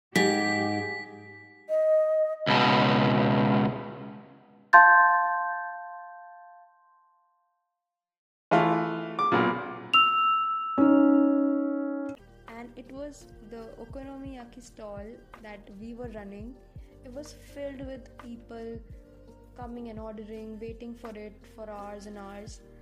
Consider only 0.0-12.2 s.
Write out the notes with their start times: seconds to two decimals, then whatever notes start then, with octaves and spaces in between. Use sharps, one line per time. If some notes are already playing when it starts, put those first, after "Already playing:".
0.16 G#2 G4 B6
1.69 D#5
2.47 C#2 B2
4.73 F5 A5 C6 G6 A6
8.51 E3 A3 F4
9.19 D6
9.32 B1 A#2
9.94 E6 F7
10.78 C#4 D#4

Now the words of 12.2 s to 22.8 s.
And it was the okonomiyaki stall that we were running. It was filled with people coming and ordering waiting for it for hours and hours.